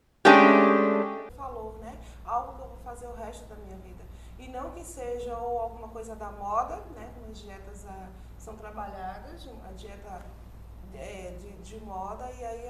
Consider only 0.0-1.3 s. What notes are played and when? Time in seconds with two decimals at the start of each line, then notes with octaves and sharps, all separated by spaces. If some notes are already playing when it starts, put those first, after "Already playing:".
0.25 G#3 A3 C#4 D4 G4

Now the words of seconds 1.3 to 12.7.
falou, né? Algo que eu vou fazer o resto da minha vida. E não que seja ou alguma coisa da moda, né? Como as dietas ah, são trabalhadas, a dieta é, de, de moda e aí